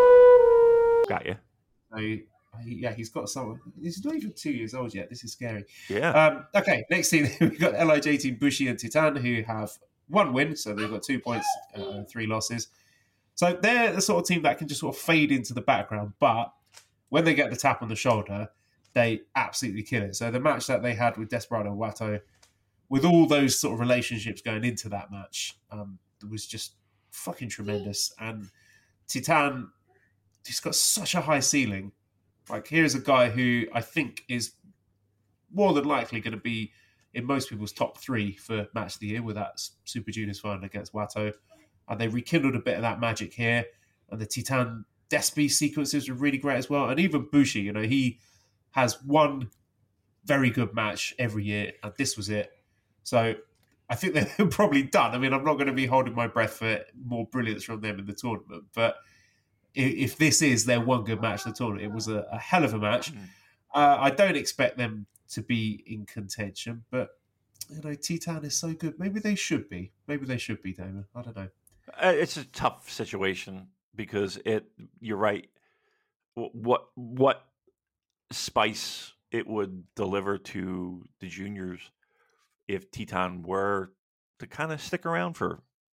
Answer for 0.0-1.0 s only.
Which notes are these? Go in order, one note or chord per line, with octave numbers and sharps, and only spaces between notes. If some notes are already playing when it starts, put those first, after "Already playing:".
Already playing: B4
A#4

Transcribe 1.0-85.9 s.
got you. So he, yeah, he's got someone. He's not even two years old yet. This is scary. Yeah. Um, okay, next team we've got Lij team Bushi and Titan who have one win, so they've got two points, uh, three losses. So they're the sort of team that can just sort of fade into the background, but when they get the tap on the shoulder, they absolutely kill it. So the match that they had with Desperado Wato with all those sort of relationships going into that match, um, it was just fucking tremendous. And Titan, he's got such a high ceiling. Like here's a guy who I think is more than likely going to be in most people's top three for match of the year with that Super Juniors final against Wato. And they rekindled a bit of that magic here. And the Titan Despy sequences were really great as well. And even Bushi, you know, he has one very good match every year, and this was it. So I think they're probably done. I mean, I'm not going to be holding my breath for more brilliance from them in the tournament, but if this is their one good match in the tournament, it was a, a hell of a match. Mm. Uh, I don't expect them to be in contention, but you know, Titan is so good. Maybe they should be. Maybe they should be, Damon. I don't know. Uh, it's a tough situation because it. You're right. What what spice it would deliver to the juniors if Titan were to kind of stick around for